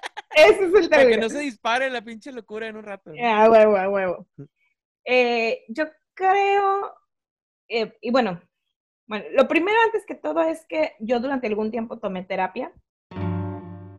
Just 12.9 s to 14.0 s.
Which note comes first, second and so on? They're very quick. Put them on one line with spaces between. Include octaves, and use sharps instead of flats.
F#3 G2 F3